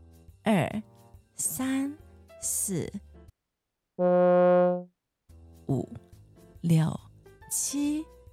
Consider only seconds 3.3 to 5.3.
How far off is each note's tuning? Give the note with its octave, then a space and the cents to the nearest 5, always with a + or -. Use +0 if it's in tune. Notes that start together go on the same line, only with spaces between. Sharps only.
F3 +40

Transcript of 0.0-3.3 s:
二、三、四、